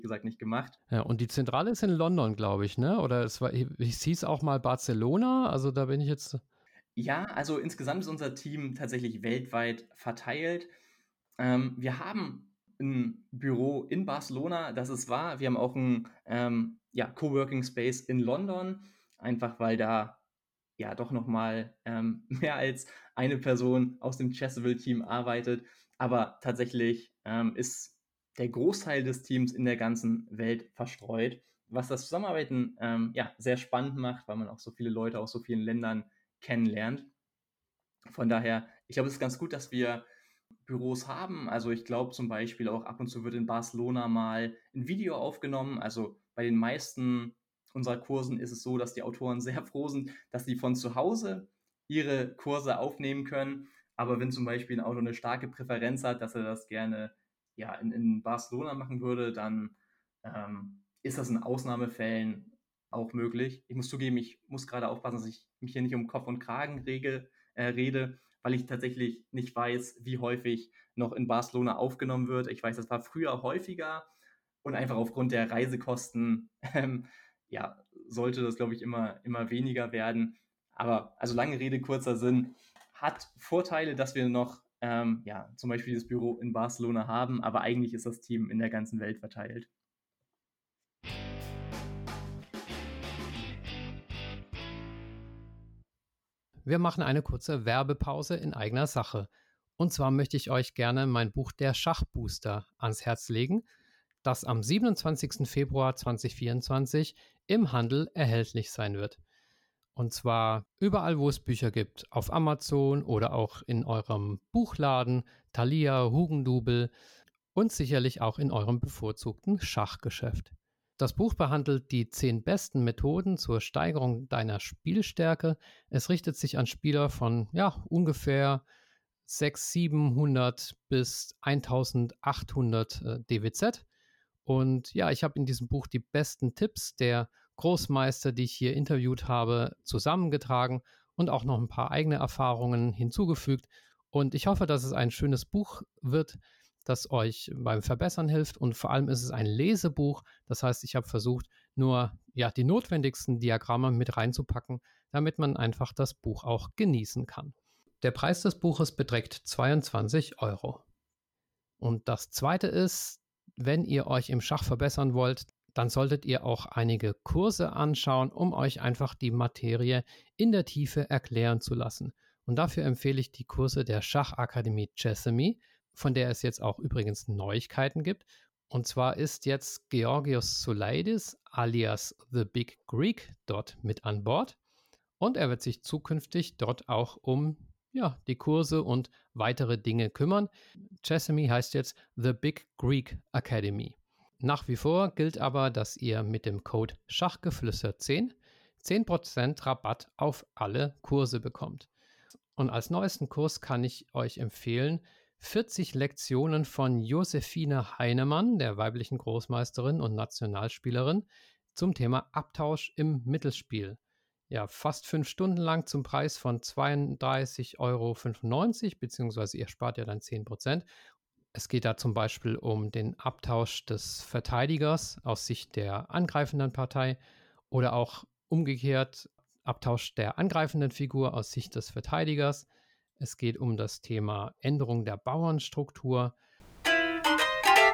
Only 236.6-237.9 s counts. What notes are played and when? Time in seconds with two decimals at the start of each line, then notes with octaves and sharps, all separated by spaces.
236.85 E4 F4 B4
237.24 D4 D#4 C6
237.38 C5 D#5 E5 C6
237.63 F4 G4 G#5
237.76 G4 A4 E5 F5